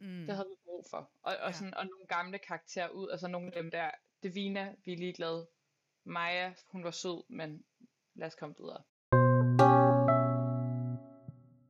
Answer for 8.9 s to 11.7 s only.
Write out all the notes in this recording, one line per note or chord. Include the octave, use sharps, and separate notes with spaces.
B2 C5
C#4 G4
E5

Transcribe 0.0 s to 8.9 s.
Mm. Det havde vi brug for. Og, og, sådan, og nogle gamle karakterer ud. Altså nogle af dem der. Devina, vi er ligeglade. Maja, hun var sød, men lad os komme videre.